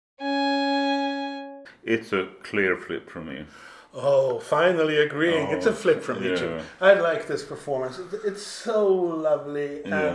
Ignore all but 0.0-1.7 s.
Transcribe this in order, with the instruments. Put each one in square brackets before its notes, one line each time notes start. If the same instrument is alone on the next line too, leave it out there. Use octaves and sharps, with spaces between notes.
[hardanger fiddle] C#4 G#5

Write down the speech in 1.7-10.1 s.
It's a clear flip for me. Oh, finally agreeing. it's a flip from me too. I like this performance. It's so lovely Yeah.